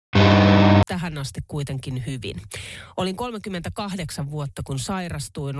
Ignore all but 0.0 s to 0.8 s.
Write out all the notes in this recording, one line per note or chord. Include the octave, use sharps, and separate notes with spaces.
G2 G3 D#4